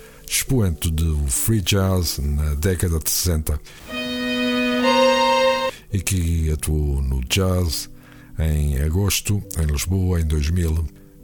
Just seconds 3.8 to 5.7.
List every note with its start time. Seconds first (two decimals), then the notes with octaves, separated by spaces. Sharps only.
3.91 B3 D#5
4.82 C5 A#5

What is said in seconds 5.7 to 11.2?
e que atuou no jazz, em agosto, em Lisboa, em 2000.